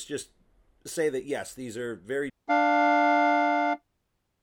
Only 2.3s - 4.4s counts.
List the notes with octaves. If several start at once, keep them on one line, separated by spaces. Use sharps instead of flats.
D4 F5